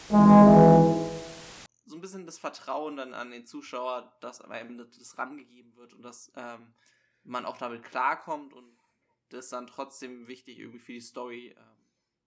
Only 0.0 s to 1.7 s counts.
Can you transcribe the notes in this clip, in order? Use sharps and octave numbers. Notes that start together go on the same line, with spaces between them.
G#1 G#2 E3 G#3
E3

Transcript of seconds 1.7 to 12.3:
so ein bisschen das Vertrauen dann an den Zuschauer, dass einem das rangegeben wird und dass ähm, man auch damit klarkommt und das dann trotzdem wichtig irgendwie für die Story, ähm,